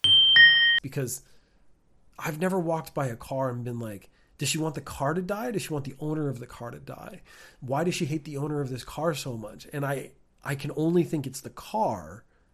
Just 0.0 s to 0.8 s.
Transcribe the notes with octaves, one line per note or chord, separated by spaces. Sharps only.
G7
A#6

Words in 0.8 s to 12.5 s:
because I've never walked by a car and been like, does she want the car to die? Does she want the owner of the car to die? Why does she hate the owner of this car so much? And I I can only think it's the car